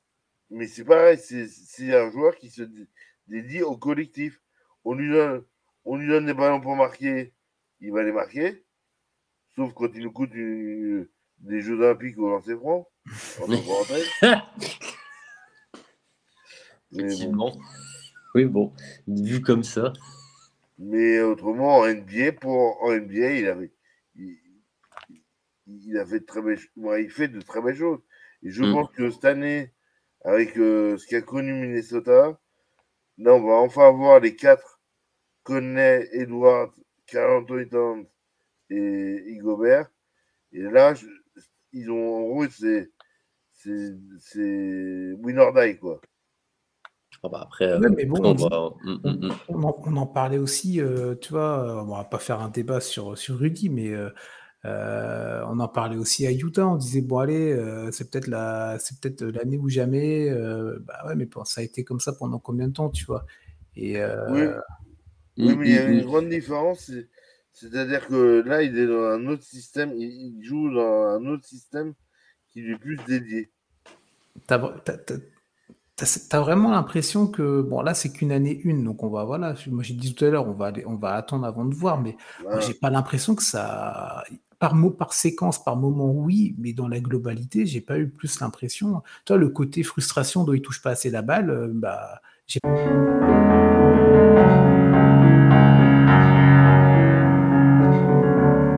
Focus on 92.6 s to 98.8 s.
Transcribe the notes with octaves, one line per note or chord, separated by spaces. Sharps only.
D3 D4
C#4
D3
B3
E2
G#3
E2 A3
B3
D3
A3
D3
G#3
C#2 F#3
C#3
C#2
E3
C#2
C#3
F#2
C#3
F#2
E3
F#2
C#3
D3 F#3
B3
D3
C#4
D2
D4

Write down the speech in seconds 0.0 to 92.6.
Mais c'est pareil, c'est un joueur qui se dédie au collectif. On lui donne, on lui donne des ballons pour marquer, il va les marquer. Sauf quand il nous coûte des Jeux Olympiques au lancer franc. Effectivement. Oui, bon, vu comme ça. Mais autrement, en NBA, pour, en NBA, il avait, il, a fait de très belles, il fait de très belles choses. Et je mm. pense que cette année, avec euh, ce qu'a connu Minnesota, là, on va enfin avoir les quatre Conley, Edward, Carl Anthony et Igobert. Et là, ils ont, en gros, c'est, c'est, c'est win or die, quoi. Bah après, euh, hum, hum, hum. on, en, parlait aussi, euh, tu vois, on va pas faire un débat sur, sur Rudy, mais euh, on en parlait aussi à Utah. On disait, bon, allez, c'est peut-être la, c'est peut-être l'année ou jamais. bah ouais, mais ça a été comme ça pendant combien de temps, tu vois? Et, oui. mais il y a une grande différence. C'est-à-dire que là, il est dans un autre système, il joue dans un autre système qui lui est plus dédié. T'as, T'as vraiment l'impression que bon là c'est qu'une année une donc on va voilà moi j'ai dit tout à l'heure on va on va attendre avant de voir mais j'ai pas l'impression que ça par mot par séquence par moment oui mais dans la globalité j'ai pas eu plus l'impression toi le côté frustration dont il touche pas assez la balle euh, bah j'ai